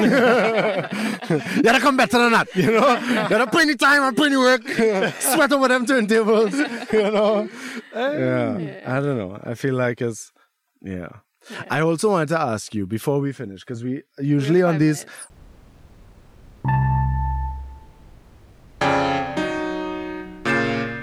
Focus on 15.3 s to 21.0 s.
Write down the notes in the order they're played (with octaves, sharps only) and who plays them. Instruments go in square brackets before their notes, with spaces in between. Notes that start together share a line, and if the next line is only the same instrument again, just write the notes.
[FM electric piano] C2 A5
[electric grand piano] F2 C#3 D5 G5 G#5 G#6
F#3 D#4
A#2 C#3 G6 A6 C7 E7